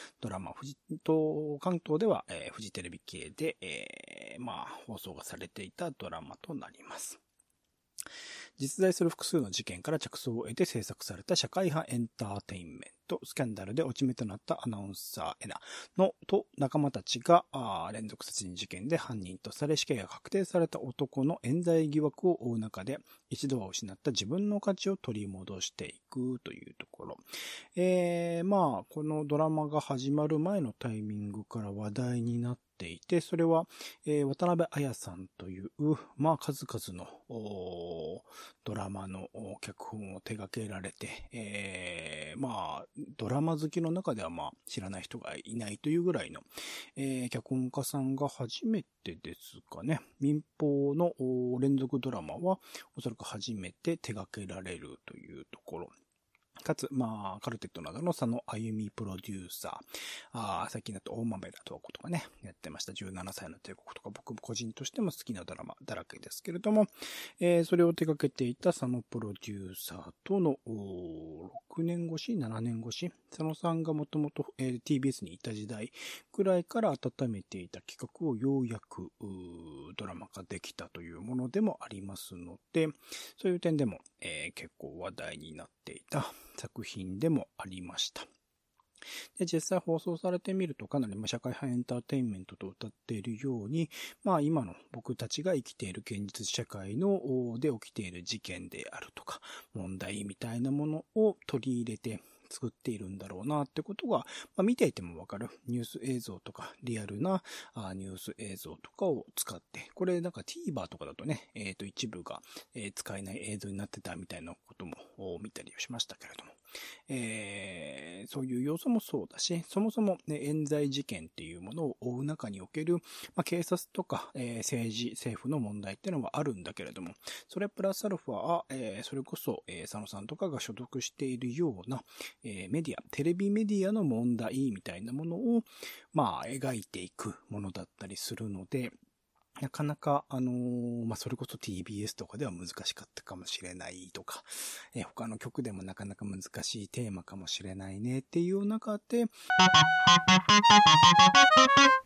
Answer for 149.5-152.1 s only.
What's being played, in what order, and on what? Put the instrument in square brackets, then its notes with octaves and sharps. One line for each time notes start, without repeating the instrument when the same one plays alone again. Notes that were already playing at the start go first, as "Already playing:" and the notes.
Already playing: [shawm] F#5
[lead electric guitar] F#3
D#3
F3
F#3
G#3
[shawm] A#5
[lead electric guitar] G#3 [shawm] G#5
[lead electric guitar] D#3
[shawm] A#5
[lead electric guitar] F3
[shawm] G#5
[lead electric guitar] F#3
[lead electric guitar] C#4 [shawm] F#5
[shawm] D#5
[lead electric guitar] C4
[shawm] C#5
[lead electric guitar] C#4
[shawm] C5